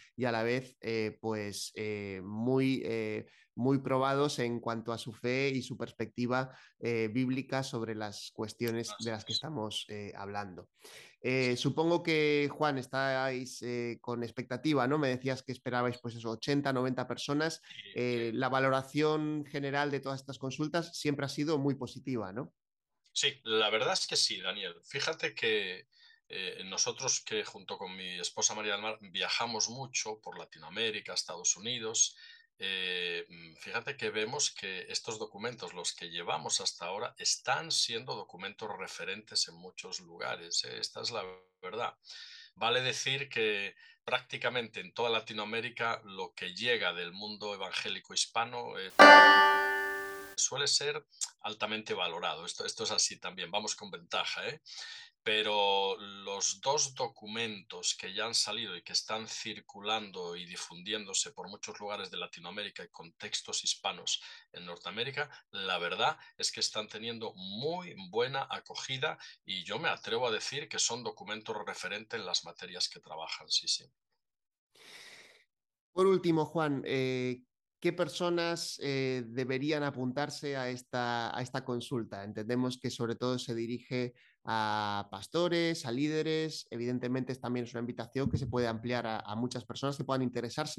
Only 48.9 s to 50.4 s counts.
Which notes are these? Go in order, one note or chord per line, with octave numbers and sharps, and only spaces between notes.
D4 G4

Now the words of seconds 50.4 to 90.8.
suele ser altamente valorado. Esto, esto es así también, vamos con ventaja. ¿eh? Pero los dos documentos que ya han salido y que están circulando y difundiéndose por muchos lugares de Latinoamérica y contextos hispanos en Norteamérica, la verdad es que están teniendo muy buena acogida y yo me atrevo a decir que son documentos referentes en las materias que trabajan, sí, sí. Por último, Juan, eh, ¿qué personas eh, deberían apuntarse a esta, a esta consulta? Entendemos que sobre todo se dirige a pastores, a líderes. Evidentemente, también es una invitación que se puede ampliar a, muchas personas que puedan interesarse